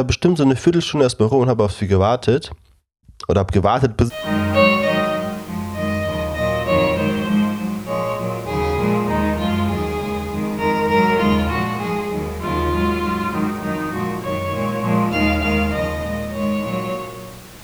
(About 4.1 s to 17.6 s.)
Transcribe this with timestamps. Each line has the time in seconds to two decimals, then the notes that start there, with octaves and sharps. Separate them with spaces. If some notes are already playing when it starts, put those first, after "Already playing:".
Already playing: D#5
4.23 F#2 D#3 G#3
4.53 G#2 F#3 C#5
4.84 G#2 D#3 F#3 D#5
5.14 G#2 F#3
5.44 F#2 F3 G#3
5.74 F#2 D#3 G#3 D#5
6.04 D#2 C#3 F3
6.35 A#2 F#3 D#5
6.65 F2 D#3 F#3 C#5
6.96 G#2 D#3 F#3 C5
7.26 G#2 F3 G#3
7.56 G#2 F#3
7.86 A#2 F3 G#3 C#5
8.16 A#2 F#3
8.46 D#2 C#3 F#3 G#4
8.77 A#2 F3 G#3
9.06 D#2 D#3 G#3 D#4
9.37 F#2 F3 G#3 F4
9.67 D#2 D#3 F#3 G#4
9.97 D#2 C#3 G#3
10.28 F2 D#3 G#3
10.58 F2 D#3 G#3 A#4
10.88 G#2 F#3 A#4
11.18 D#2 C#3 G#3 F4
11.48 A#2 F3 G#3 F#4
11.79 G#2 F3 G#3 G#4
12.09 D#2 D#3 F#3
12.40 D#2 C#3 F#3 F4
12.70 G#2 F#3
13.00 G#2 F#3
13.30 G#2 D#3 F#3
13.60 F2 D#3 F#3 D#4
13.91 A#2 F3 G#3 F#4
14.21 F#2 D#3 F#3 C#5
14.51 A#2 G#3
14.81 A#2 F3 G#3
15.11 D#2 D#3 G#3 F5
15.42 D#2 D#3 G#3 F5
15.71 D#2 C#3 F3 D#5
16.02 A#2 G#3
16.32 G#2 D#3 G#3 C#5
16.62 A#2 F#3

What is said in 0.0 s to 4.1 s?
bestimmt so eine Viertelstunde erstmal rum und habe auf sie gewartet. Oder habe gewartet, bis